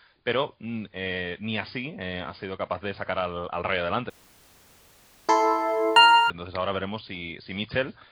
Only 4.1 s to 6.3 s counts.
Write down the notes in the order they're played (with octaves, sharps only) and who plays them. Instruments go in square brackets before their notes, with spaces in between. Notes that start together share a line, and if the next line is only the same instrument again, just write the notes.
[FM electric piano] E4 A4 C6
[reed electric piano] A#5 [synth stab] F6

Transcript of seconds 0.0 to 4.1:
Pero mm, eh, ni así eh, ha sido capaz de sacar al, al Rayo adelante.